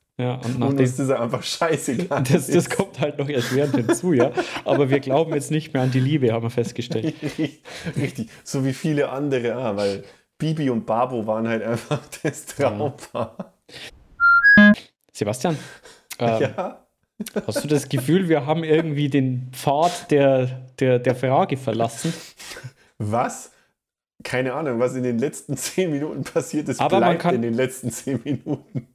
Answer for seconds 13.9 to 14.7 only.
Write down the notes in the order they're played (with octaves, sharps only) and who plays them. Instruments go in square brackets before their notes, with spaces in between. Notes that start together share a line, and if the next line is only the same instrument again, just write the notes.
[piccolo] F6
G#6
[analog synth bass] G#3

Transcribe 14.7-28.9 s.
Sebastian, ähm, Ja. hast du das Gefühl, wir haben irgendwie den Pfad der, der, der Frage verlassen? Was? Keine Ahnung, was in den letzten zehn Minuten passiert ist, Aber man bleibt kann- in den letzten zehn Minuten.